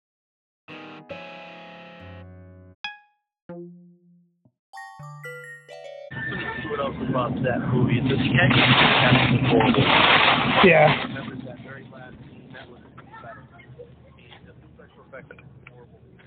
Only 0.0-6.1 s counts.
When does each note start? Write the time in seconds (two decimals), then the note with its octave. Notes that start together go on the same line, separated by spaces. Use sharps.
0.69 D#3 G3 B3 D#4 G#4
1.10 F3 C5 C#5 E5 G#5
2.00 F#2
2.84 G#5
3.49 F3
4.73 G5 A5 C#6 A#6
4.99 D3 D6
5.24 B4 F6 B6
5.44 A#6
5.69 B4 D5 E5 F#5
5.84 C#5 D5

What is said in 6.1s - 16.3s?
let me see what else about that movie. It's a horrible. Yeah. remember that very last scene that was incredible. And the special effects were horrible.